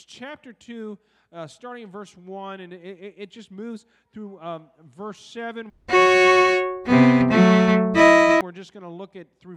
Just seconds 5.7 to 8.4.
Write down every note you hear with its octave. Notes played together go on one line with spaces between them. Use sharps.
F#4 C#5
C3 B3
F#3 A3
E4 D#5